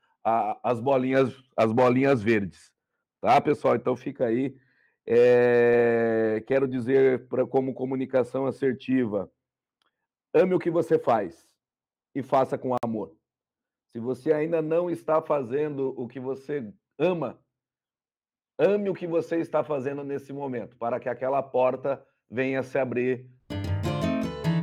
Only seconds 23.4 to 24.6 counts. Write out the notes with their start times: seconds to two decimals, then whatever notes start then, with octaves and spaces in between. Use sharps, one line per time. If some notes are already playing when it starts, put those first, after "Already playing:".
23.50 G2 D4
23.64 G2 D#3
23.83 G#2 D3 F4 G#4 C5 D5
24.01 A3 C4 D#4
24.21 D2 A4 B4
24.44 D#3 E3 D4 E4 A4